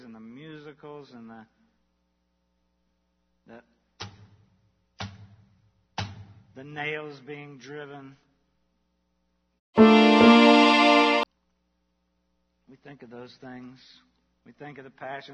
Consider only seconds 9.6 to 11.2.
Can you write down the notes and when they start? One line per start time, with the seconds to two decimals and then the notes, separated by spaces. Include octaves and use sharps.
9.78 A3 D4 F4 A#4 D5 F5
10.21 A#3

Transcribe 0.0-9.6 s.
and the musicals and the the, the nails being driven.